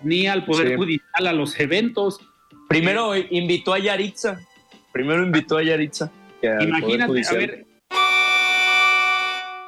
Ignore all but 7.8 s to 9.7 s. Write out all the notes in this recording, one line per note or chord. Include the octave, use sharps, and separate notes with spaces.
F#4 D6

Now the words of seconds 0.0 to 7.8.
ni al Poder Judicial a los eventos. Primero invitó a Yaritza. Primero invitó a Yaritza. Imagínate, a ver,